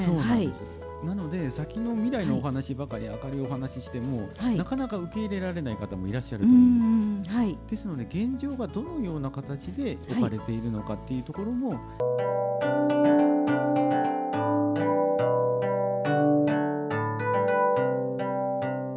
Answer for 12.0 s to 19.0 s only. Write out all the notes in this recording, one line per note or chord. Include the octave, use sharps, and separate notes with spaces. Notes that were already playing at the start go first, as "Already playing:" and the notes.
Already playing: B2 A3
G3
C3 D4
D4
F#3 A3
C4
C3 D4
C4
F#3 A3
C4
A2 D4
E3 G3
B2
G3
D3 F#4
F#3 A3
A2 A4
B4
G3
B4
C3
G3
C3